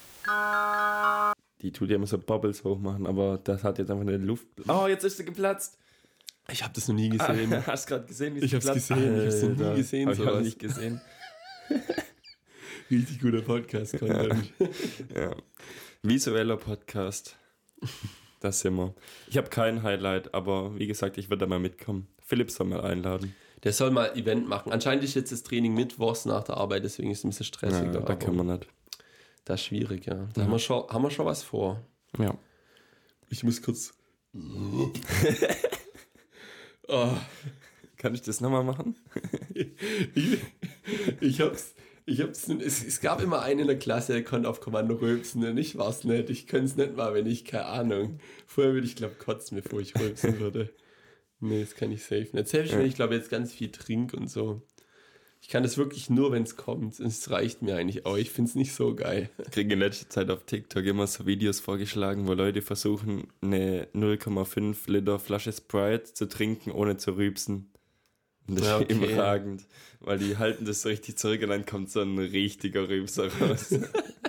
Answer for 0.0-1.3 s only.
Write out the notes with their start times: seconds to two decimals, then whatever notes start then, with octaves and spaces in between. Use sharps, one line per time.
0.25 G#6
0.28 G#3 D#6 F#6
0.53 F6 G#6
0.74 G#6
0.78 D#6 F#6
1.03 C#6 F6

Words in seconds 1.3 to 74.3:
die tut ja immer so Bubbles hochmachen, aber das hat jetzt einfach eine Luftblase. Oh, jetzt ist sie geplatzt. Ich habe das noch nie gesehen. Ah, hast du gerade gesehen, wie Ich habe es gesehen, ich habe es noch nie gesehen. Hab ich habe nicht gesehen. Richtig guter Podcast, ja. ja. Visueller Podcast. Das sind wir. Ich habe kein Highlight, aber wie gesagt, ich würde da mal mitkommen. Philipp soll mal einladen. Der soll mal Event machen. Anscheinend ist jetzt das Training mittwochs nach der Arbeit, deswegen ist es ein bisschen stressig. Ja, da aber können wir nicht. Das ist schwierig, ja. Da haben, wir schon, haben wir schon was vor. Ja. Ich muss kurz. Oh, Kann ich das nochmal machen? ich, ich hab's. Ich hab's, es, es gab immer einen in der Klasse, der konnte auf Kommando rülpsen und ich war's nicht. Ich könnte es nicht mal, wenn ich, keine Ahnung. Vorher würde ich, glaube kotzen, bevor ich rülpsen würde. Nee, das kann ich safe nicht. Selbst wenn ich, glaube jetzt ganz viel trinke und so. Ich kann das wirklich nur, wenn es kommt. Es reicht mir eigentlich auch. Ich finde es nicht so geil. Ich kriege in letzter Zeit auf TikTok immer so Videos vorgeschlagen, wo Leute versuchen, eine 0,5 Liter Flasche Sprite zu trinken, ohne zu rübsen. Und das Ja, ist okay. überragend, weil die halten das so richtig zurück und dann kommt so ein richtiger Rübser raus.